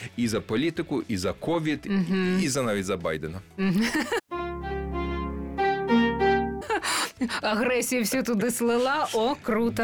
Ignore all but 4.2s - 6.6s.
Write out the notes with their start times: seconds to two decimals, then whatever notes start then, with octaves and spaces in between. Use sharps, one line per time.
4.31 C#2 C#3 F3 F4
4.63 G4
4.95 F4
5.58 G4
5.89 A#3 A#4
6.20 G4